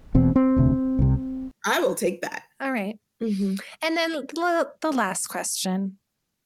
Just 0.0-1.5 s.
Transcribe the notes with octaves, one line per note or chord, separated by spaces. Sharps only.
E1 E2 B2 C4
C4
E1 D2 C3
C2 C3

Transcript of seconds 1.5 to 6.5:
I will take that. All right. Mhm. And then the, the last question